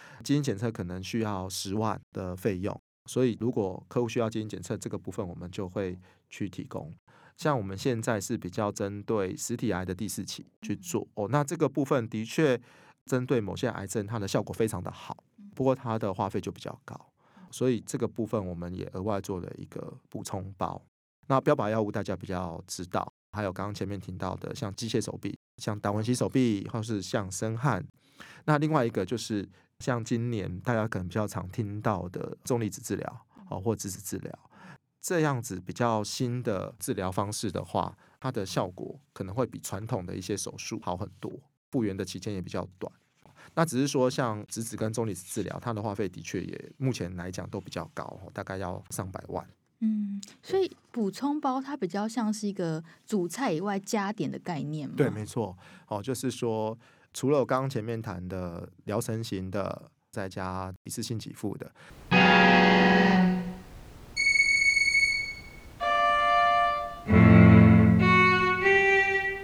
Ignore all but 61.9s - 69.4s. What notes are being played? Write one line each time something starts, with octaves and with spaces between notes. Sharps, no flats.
F#3 B3 G4 G#4 F5
C#7
D5 F5
F2 A2
F#4
G4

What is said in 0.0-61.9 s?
基因检测可能需要十万的费用，所以如果客户需要基因检测这个部分，我们就会去提供。像我们现在是比较针对实体癌的第四期去做，哦，那这个部分的确针对某些癌症，它的效果非常的好，不过它的花费就比较高，所以这个部分我们也额外做了一个补充包。那标靶药物大家比较知道，还有刚刚前面提到的，像机械手臂，像达文西手臂，或是像申汉。那另外一个就是像今年大家可能比较常听到的重离子治疗，哦，或质子治疗，这样子比较新的治疗方式的话，它的效果可能会比传统的一些手术好很多，复原的期间也比较短。那只是说像质子跟重离子治疗，它的花费的确也目前来讲都比较高，大概要上百万。嗯，所以补充包它比较像是一个主菜以外加点的概念嘛？对，没错。哦，就是说，除了我刚刚前面谈的疗程型的，再加一次性给付的，